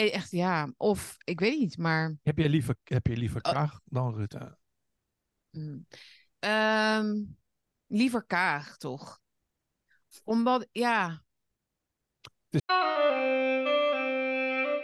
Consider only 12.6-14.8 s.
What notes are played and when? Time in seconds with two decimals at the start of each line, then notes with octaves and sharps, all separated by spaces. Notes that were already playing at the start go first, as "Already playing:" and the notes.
12.69 F#4
12.83 D#4
12.96 D4
13.10 C4
13.66 D4
13.93 C4
14.65 D4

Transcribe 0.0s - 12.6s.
echt, ja, of ik weet niet, maar. Heb je liever, heb je liever Oh. Kaag dan Rutte? mm. Ehm, liever Kaag, toch? Omdat, ja, Het